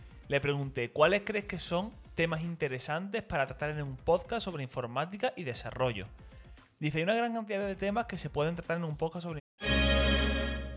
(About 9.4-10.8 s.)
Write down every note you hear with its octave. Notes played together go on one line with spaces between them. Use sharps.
C2 A#2 G#3 C#4 D#5 G#6